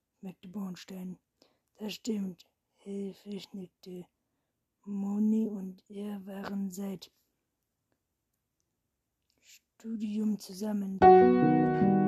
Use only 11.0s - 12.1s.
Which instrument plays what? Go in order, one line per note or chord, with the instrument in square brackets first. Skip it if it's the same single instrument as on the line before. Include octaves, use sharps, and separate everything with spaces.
[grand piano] F#3 [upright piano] F#4
[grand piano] B3
D#3
D#4
G3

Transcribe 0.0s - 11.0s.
merkte Bornstein. Das stimmt, Hilfisch nickte. Moni und er waren seit Studium zusammen.